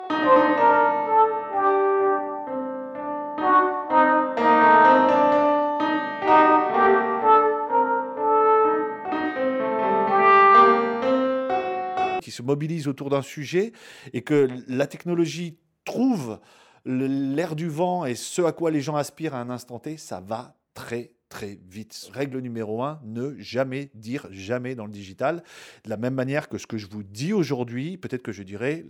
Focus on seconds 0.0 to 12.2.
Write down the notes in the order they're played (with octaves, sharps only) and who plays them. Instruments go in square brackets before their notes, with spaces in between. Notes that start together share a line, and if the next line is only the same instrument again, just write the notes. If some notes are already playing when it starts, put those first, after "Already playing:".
Already playing: [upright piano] F#4
D#4
[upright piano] D4 [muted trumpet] C5
[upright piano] D#4
[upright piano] D4 [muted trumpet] A#4
[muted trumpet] A4
[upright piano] D4 [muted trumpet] G4
[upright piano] D4
C4
D4
D#4
[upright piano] D4 [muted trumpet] F#4
[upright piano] C4 [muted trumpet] D#4
[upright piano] A#3 [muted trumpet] D#4
[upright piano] A3
C4
D4
D4
D#4
G4
[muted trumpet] D#4 [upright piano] F#4
[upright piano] A3
[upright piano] A#3 [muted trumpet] G4
[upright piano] D4 [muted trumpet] A4
[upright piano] C4 [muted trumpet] A#4
[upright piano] D4 [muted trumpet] A4
[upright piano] D#4
F#4
D#4
C4
A3
A3
G3
[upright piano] A3 [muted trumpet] G4
[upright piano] A#3
C4
F#4
F#4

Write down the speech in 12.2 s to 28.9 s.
qui se mobilisent autour d'un sujet et que la technologie trouve l'air du vent et ce à quoi les gens aspirent à un instant T, ça va très très vite. Règle numéro un, ne jamais dire jamais dans le digital. De la même manière que ce que je vous dis aujourd'hui, peut-être que je dirai